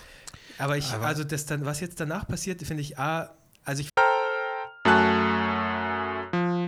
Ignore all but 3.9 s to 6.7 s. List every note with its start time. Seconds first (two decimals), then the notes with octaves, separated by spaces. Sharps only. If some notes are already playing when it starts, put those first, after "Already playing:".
3.97 A4 C5 G5 A#5 F6
4.85 F#2 A3 F#4 G#5 A5 F#6
6.33 F3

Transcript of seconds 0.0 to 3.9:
Aber ich, aber also das dann, was jetzt danach passiert, finde ich A, also ich